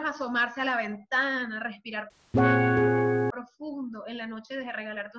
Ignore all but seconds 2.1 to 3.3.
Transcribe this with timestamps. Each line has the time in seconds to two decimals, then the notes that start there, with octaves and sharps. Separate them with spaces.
2.34 A#2 C4 G#4 C#5 F#5
2.77 G#4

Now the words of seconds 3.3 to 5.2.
profundo, en la noche de regalarte